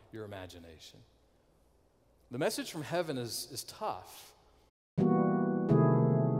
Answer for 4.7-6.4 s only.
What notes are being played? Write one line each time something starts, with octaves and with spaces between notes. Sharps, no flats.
E3 G3 A#3 B3 F#4
C3 D#3 A3 E4 G#4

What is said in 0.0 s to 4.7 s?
your imagination. The message from heaven is, is tough.